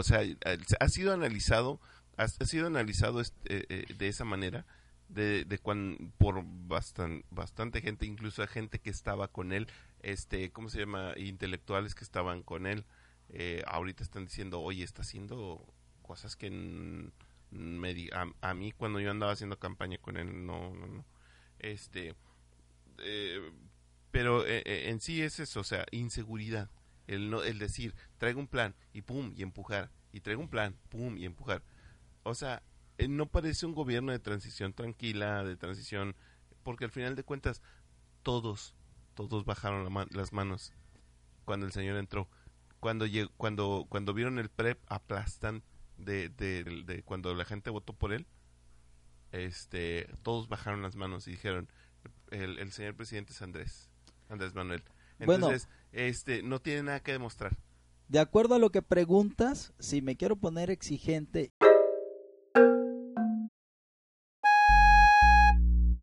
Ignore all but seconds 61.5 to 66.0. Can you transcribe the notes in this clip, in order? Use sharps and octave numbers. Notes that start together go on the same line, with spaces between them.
E4 G4 G#4 C5 D5 D#5
B3 A#4 C5
A3
G#5
F#1
A#1